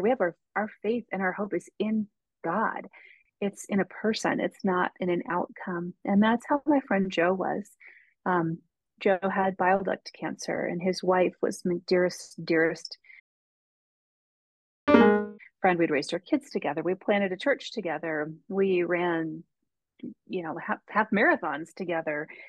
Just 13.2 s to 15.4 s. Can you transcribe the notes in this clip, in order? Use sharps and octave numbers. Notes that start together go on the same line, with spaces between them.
D4
A#3
G#3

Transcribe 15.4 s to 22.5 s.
friend. We'd raised our kids together. We planted a church together. We ran you know half, half marathons together